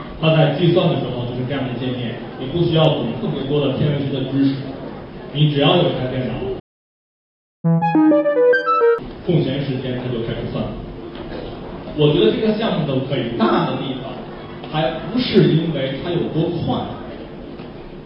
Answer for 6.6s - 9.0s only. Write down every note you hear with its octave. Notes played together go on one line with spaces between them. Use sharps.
E3
G#5
D#4
D5
D5
B4
G6
E6
A#4